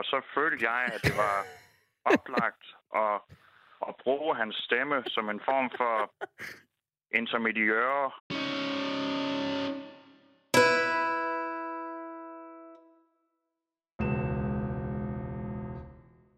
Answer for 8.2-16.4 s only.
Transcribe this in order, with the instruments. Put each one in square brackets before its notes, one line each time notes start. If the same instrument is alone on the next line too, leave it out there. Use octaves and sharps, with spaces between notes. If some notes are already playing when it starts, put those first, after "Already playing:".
[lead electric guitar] C#4 D#4
[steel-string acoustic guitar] E4 B4
[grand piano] E1 C#2 E7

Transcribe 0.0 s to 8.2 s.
så følte jeg, at det var oplagt at, at bruge hans stemme som en form for intermediør,